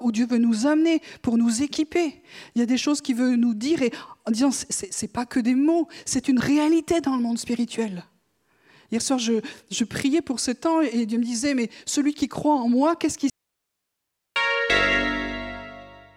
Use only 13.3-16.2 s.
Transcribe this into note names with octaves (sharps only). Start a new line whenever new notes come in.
A#4 C#5
G1 C#5 E5 F5 A#5 B6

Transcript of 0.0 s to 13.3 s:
où Dieu veut nous amener pour nous équiper. Il y a des choses qu'il veut nous dire et en disant, c'est pas que des mots, c'est une réalité dans le monde spirituel. Hier soir, je, priais pour ce temps et Dieu me disait, mais celui qui croit en moi, qu'est-ce qui